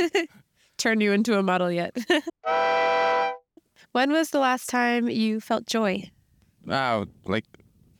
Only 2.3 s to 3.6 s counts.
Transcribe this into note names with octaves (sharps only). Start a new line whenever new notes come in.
B4 E5 G5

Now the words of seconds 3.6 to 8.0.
when was the last time you felt joy? wow, like